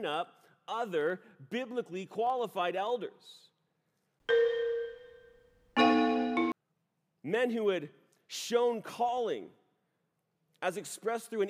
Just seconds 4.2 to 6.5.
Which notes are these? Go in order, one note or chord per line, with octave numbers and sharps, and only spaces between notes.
A#4 B4
B3 D#4 A4 C5 F5 G5
E4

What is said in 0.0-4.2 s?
up other biblically qualified elders.